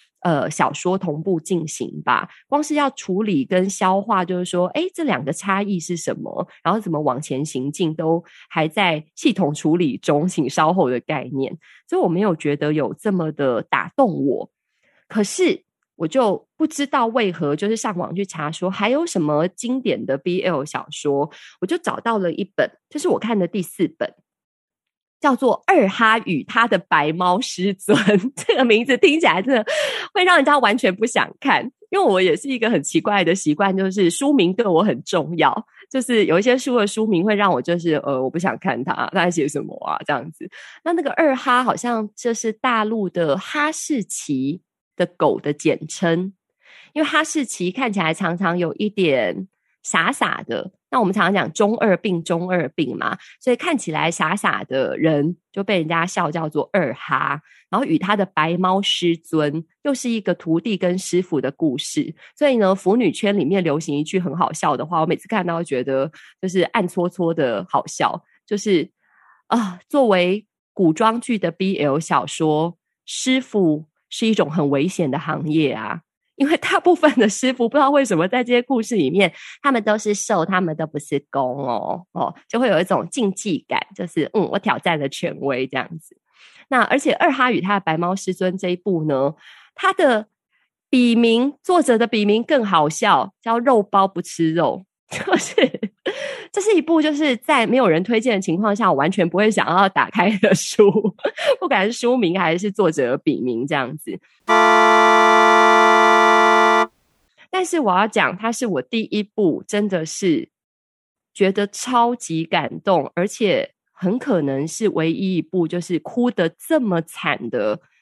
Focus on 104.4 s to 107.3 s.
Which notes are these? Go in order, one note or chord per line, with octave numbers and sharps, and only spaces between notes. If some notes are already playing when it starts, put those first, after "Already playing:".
A3 F4 B5 D6